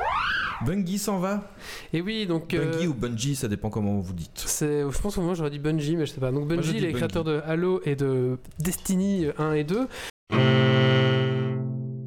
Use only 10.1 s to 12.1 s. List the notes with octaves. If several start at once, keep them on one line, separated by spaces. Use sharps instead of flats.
A2 C3